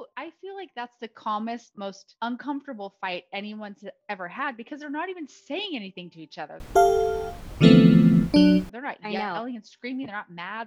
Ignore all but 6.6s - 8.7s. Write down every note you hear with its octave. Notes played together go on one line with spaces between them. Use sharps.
G4 A4 F5
D3 E3 F3 A3 B3 C4
F#3 D4